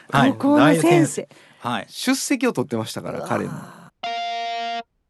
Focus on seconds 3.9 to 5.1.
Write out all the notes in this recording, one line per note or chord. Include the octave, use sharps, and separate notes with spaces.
A#4 F5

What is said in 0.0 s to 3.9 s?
はい。高校の大先生はい。出席を取ってましたから彼の、